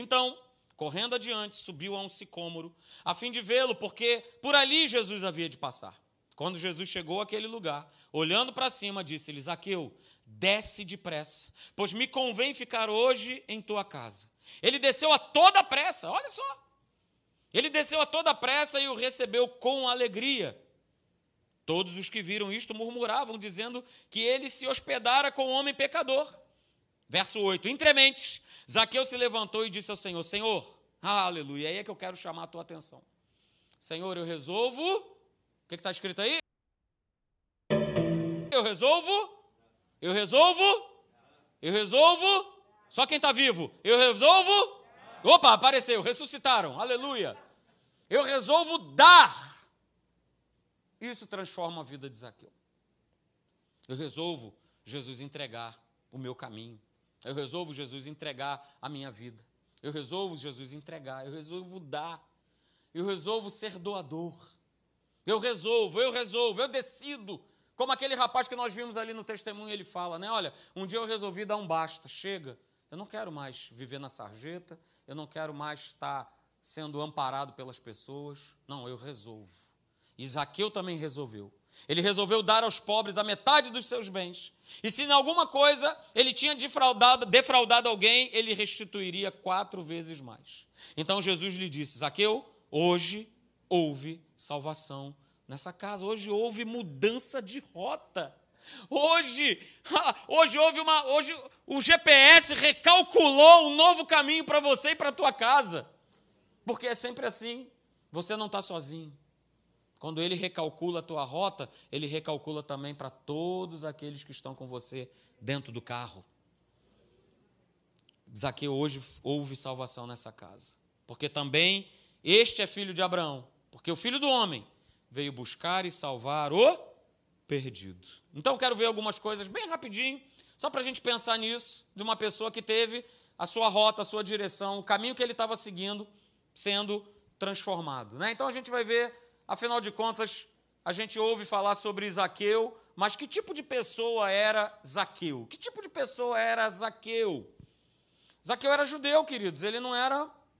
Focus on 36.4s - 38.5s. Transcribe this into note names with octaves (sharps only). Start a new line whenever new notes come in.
D2 A4 B4 D5 G#5
A#2 E3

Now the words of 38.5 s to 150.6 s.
Eu resolvo. Eu resolvo eu resolvo. Só quem está vivo. Eu resolvo. Opa, apareceu, ressuscitaram. Aleluia. Eu resolvo dar Isso transforma a vida de Zaqueu. Eu resolvo Jesus entregar o meu caminho. Eu resolvo Jesus entregar a minha vida. Eu resolvo Jesus entregar. Eu resolvo dar. Eu resolvo ser doador. Eu resolvo, eu resolvo, eu decido. Como aquele rapaz que nós vimos ali no testemunho, ele fala, né? Olha, um dia eu resolvi dar um basta, chega. Eu não quero mais viver na sarjeta, eu não quero mais estar sendo amparado pelas pessoas. Não, eu resolvo. Isaqueu também resolveu. Ele resolveu dar aos pobres a metade dos seus bens. E se em alguma coisa ele tinha defraudado, defraudado alguém, ele restituiria quatro vezes mais. Então Jesus lhe disse: Zaqueu, hoje houve salvação nessa casa. Hoje houve mudança de rota. Hoje, hoje houve uma, hoje o GPS recalculou um novo caminho para você e para tua casa. Porque é sempre assim. Você não está sozinho. Quando ele recalcula a tua rota, ele recalcula também para todos aqueles que estão com você dentro do carro. Zaqueu hoje houve salvação nessa casa. Porque também este é filho de Abraão. Porque o filho do homem veio buscar e salvar o perdido. Então quero ver algumas coisas bem rapidinho, só para a gente pensar nisso, de uma pessoa que teve a sua rota, a sua direção, o caminho que ele estava seguindo sendo transformado. Né? Então a gente vai ver Afinal de contas, a gente ouve falar sobre Zaqueu, mas que tipo de pessoa era Zaqueu? Que tipo de pessoa era Zaqueu? Zaqueu era judeu, queridos, ele não era